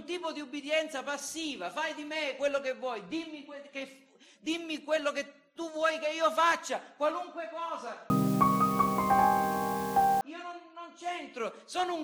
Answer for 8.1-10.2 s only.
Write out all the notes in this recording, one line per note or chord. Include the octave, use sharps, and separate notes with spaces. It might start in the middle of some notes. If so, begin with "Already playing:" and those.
Already playing: C3 D#3 G3 D#6
C#6
D#6
C#6
C6
G5
G#5
G5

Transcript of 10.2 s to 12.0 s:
io non, non c'entro, sono un